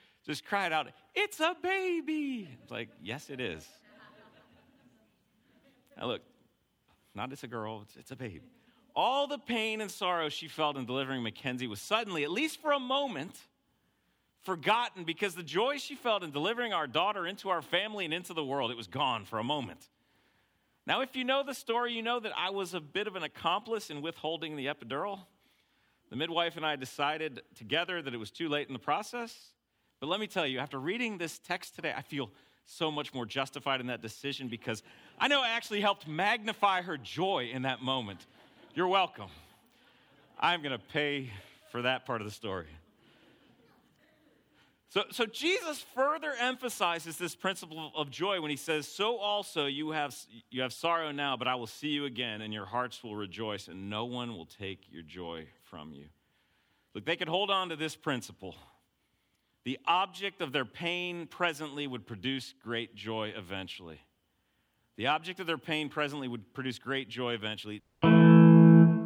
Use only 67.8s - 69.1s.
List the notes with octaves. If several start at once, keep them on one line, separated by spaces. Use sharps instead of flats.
E3 A3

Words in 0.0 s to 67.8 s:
just cried out, It's a baby. It's like, Yes, it is. now, look, not it's a girl, it's, it's a baby. All the pain and sorrow she felt in delivering Mackenzie was suddenly, at least for a moment, forgotten because the joy she felt in delivering our daughter into our family and into the world, it was gone for a moment. Now, if you know the story, you know that I was a bit of an accomplice in withholding the epidural. The midwife and I decided together that it was too late in the process. But let me tell you, after reading this text today, I feel so much more justified in that decision because I know I actually helped magnify her joy in that moment. You're welcome. I'm going to pay for that part of the story. So, so Jesus further emphasizes this principle of joy when he says, So also you have, you have sorrow now, but I will see you again, and your hearts will rejoice, and no one will take your joy from you. Look, they could hold on to this principle the object of their pain presently would produce great joy eventually. The object of their pain presently would produce great joy eventually.